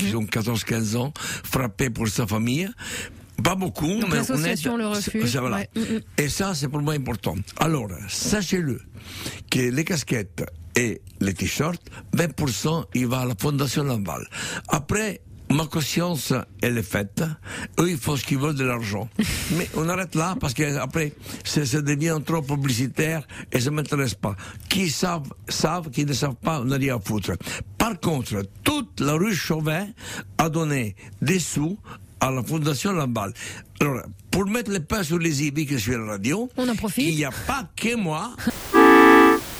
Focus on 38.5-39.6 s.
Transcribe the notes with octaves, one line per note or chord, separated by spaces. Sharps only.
B3 C#4 E4 G4 A4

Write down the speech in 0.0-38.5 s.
qui ont 14-15 ans, frappés pour sa famille. Pas beaucoup, Donc, mais on Le voilà. ouais. Mhm. Et ça, c'est pour moi important. Alors, sachez-le, que les casquettes et les t-shirts, 20%, il va à la Fondation Lamballe. Après, ma conscience, elle est faite. Eux, ils font ce qu'ils veulent de l'argent. Mais on arrête là, parce que après, ça, ça devient trop publicitaire et ça m'intéresse pas. Qui savent, savent, qui ne savent pas, on n'a rien à foutre. Par contre, toute la rue Chauvin a donné des sous à la Fondation Lamballe. Alors, pour mettre les pains sur les ibis que je suis à la radio, On en profite. il n'y a pas que moi